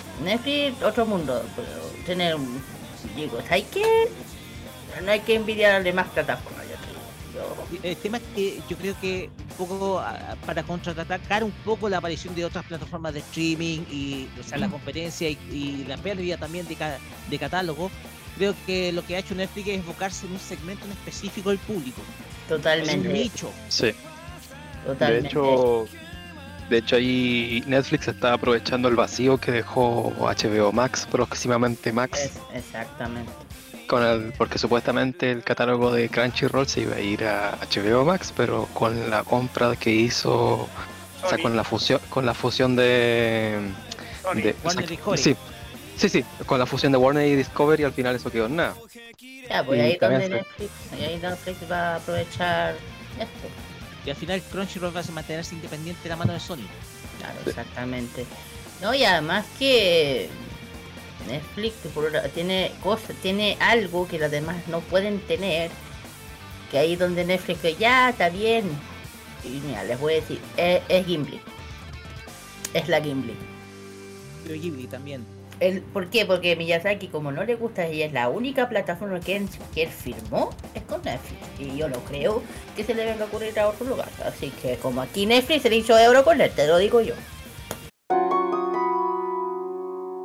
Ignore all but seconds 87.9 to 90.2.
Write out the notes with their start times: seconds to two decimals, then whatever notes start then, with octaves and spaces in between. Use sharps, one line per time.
88.10 F#3 C#4 F4 F#5
88.31 C#6
88.52 D#6
88.74 B5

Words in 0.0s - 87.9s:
Netflix, otro mundo. Pero tener, un- digo, hay que. No hay que envidiarle más plataformas, El tema es que yo creo que un poco ah, para contraatacar un poco la aparición de otras plataformas de streaming y o sea, la competencia y, y la pérdida también de, ca- de catálogo, creo que lo que ha hecho Netflix es enfocarse en un segmento en específico del público. Totalmente. Un nicho. Sí. Totalmente. De hecho, de hecho ahí Netflix está aprovechando el vacío que dejó HBO Max, próximamente Max, Es- exactamente. Con el, porque supuestamente el catálogo de Crunchyroll se iba a ir a HBO Max, pero con la compra que hizo, o sea, con la fusión, con la fusión de, Sony. de- Warner o sea, Discovery. sí, Sí, sí, con la fusión de Warner y Discovery al final eso quedó en nada. Ya, pues Y ahí donde Netflix, ahí Netflix va a aprovechar esto. Y al final Crunchyroll va a mantenerse independiente de la mano de Sony. Claro, exactamente. No, y además que Netflix por tiene cosas, tiene algo que los demás no pueden tener. Que ahí donde Netflix que ya está bien. Y mira, les voy a decir, es, es Gimli. Es la Gimli. Pero Ghibli también. El, ¿Por qué? Porque Miyazaki, como no le gusta y es la única plataforma que él, que él firmó, es con Netflix. Y yo no creo que se le venga a ocurrir a otro lugar. Así que como aquí Netflix se le hizo euro con él, te lo digo yo.